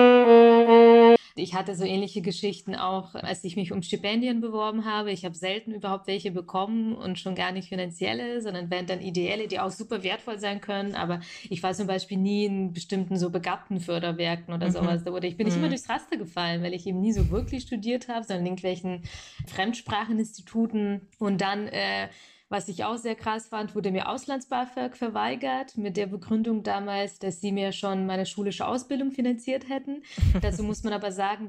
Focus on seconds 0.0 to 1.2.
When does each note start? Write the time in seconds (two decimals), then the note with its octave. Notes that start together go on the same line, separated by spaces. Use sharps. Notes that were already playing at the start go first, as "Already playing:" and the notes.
Already playing: B3
0.26 A#3
0.69 A#3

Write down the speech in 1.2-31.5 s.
Ich hatte so ähnliche Geschichten auch, als ich mich um Stipendien beworben habe. Ich habe selten überhaupt welche bekommen und schon gar nicht finanzielle, sondern wären dann ideelle, die auch super wertvoll sein können. Aber ich war zum Beispiel nie in bestimmten so begabten Förderwerken oder mhm. sowas. Oder ich bin nicht mhm. immer durchs Raster gefallen, weil ich eben nie so wirklich studiert habe, sondern in irgendwelchen Fremdspracheninstituten und dann äh, was ich auch sehr krass fand, wurde mir Auslands-BAföG verweigert mit der Begründung damals, dass sie mir schon meine schulische Ausbildung finanziert hätten. Dazu muss man aber sagen,